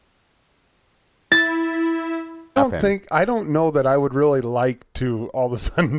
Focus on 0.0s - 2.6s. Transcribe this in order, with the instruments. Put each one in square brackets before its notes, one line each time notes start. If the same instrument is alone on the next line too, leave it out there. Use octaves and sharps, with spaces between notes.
[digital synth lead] E4 [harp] A6